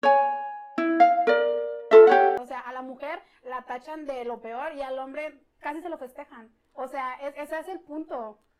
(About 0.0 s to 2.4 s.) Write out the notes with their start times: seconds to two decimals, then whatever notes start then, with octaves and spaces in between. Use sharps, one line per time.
0.03 C#5 G#5
0.78 E4
1.00 F5
1.27 A#4 D5
1.91 F4 A4 E5
2.07 G4 C#5 F#5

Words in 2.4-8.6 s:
O sea, a la mujer la tachan de lo peor y al hombre casi se lo festejan. O sea, es- ese es el punto.